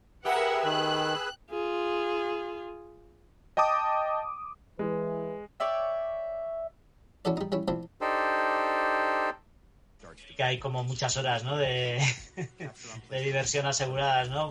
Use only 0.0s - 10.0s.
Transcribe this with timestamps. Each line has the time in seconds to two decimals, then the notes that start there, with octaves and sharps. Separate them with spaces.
0.25 G4 G#4 A#4 B4 E5 F#5 E6
0.64 D#3 F#6
1.51 F4 G#4
3.57 D#5 G5 A5 D6 D#6
4.79 E3 G#3 B4
5.60 C#5 D5 E5 G5
7.25 C#4 E4 F#4 A4 D5
7.37 G3 D#4
7.52 G3 C#4 E4
7.68 F3 C4 D4 E4
8.01 D4 D#4 G4 A4 C5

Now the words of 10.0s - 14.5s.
que hay como muchas horas ¿no? de, diversión aseguradas ¿no?